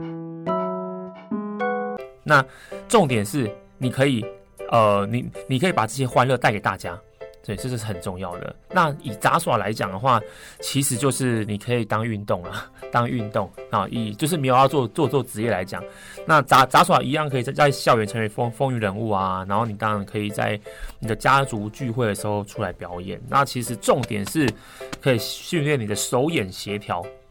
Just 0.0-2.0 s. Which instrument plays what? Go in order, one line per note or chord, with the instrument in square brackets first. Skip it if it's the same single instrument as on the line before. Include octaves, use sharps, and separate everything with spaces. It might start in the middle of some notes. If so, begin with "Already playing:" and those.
Already playing: [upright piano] E3
[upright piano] F#3 [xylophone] E5 B5 E6
[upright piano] G#3
[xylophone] B4 F#5 C#6 F#6